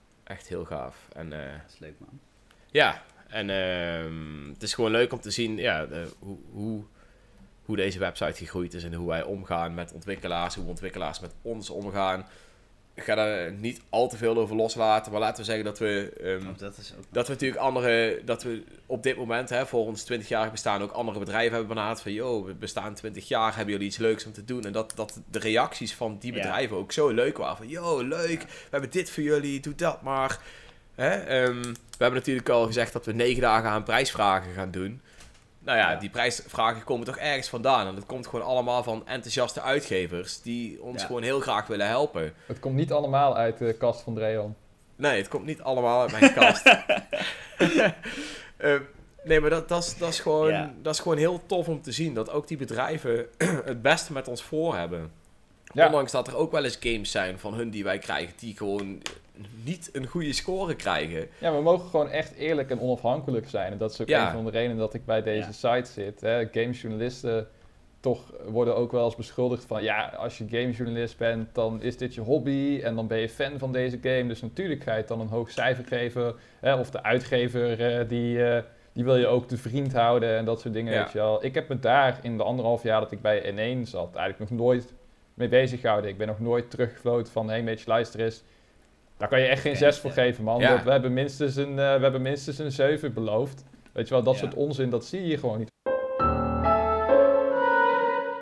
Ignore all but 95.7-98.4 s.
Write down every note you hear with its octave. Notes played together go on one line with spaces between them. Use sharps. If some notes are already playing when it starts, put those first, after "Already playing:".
C5
D#1 E6
A4 E5 G#5 E6
C#4 C5 C#5
A#4 B4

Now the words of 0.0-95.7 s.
Echt heel gaaf. En eh, Dat is leuk man. ja, en ehm, het is gewoon leuk om te zien ja, de, hoe, hoe, hoe deze website gegroeid is en hoe wij omgaan met ontwikkelaars, hoe ontwikkelaars met ons omgaan. Ik ga daar niet al te veel over loslaten, maar laten we zeggen dat we, ehm, Want dat is ook dat we natuurlijk andere, dat we op dit moment hè, voor ons 20-jarig bestaan ook andere bedrijven hebben benaderd van, yo, we bestaan 20 jaar, hebben jullie iets leuks om te doen? En dat, dat de reacties van die Ja. bedrijven ook zo leuk waren van, yo, leuk, we hebben dit voor jullie, doe dat maar. Hè? ehm, we hebben natuurlijk al gezegd dat we negen dagen aan prijsvragen gaan doen. Nou ja, Ja. die prijsvragen komen toch ergens vandaan. En dat komt gewoon allemaal van enthousiaste uitgevers die ons Ja. gewoon heel graag willen helpen. het komt niet allemaal uit de kast van Dreon. Nee, het komt niet allemaal uit mijn kast. Eh, nee, maar dat, dat, is, dat, is gewoon, Ja. dat is gewoon heel tof om te zien. Dat ook die bedrijven het beste met ons voor hebben. Ja. Ondanks dat er ook wel eens games zijn van hun die wij krijgen... die gewoon niet een goede score krijgen. Ja, we mogen gewoon echt eerlijk en onafhankelijk zijn. En dat is ook Ja. een van de redenen dat ik bij deze Ja. site zit. Hè. Gamejournalisten toch worden ook wel eens beschuldigd van... ja, als je gamejournalist bent, dan is dit je hobby... en dan ben je fan van deze game. Dus natuurlijk ga je het dan een hoog cijfer geven. Hè. Of de uitgever, eh, die, eh, die wil je ook te vriend houden en dat soort dingen. Ja. Weet je wel. Ik heb me daar in de anderhalf jaar dat ik bij N1 zat... eigenlijk nog nooit mee bezig gehouden. Ik ben nog nooit teruggefloten van... hé, hey, beetje luister eens... Daar kan je echt geen Oké, 6 voor ja. geven, man. Ja. We, hebben minstens een, eh, we hebben minstens een 7 beloofd. Weet je wel, dat Ja. soort onzin, dat zie je gewoon niet.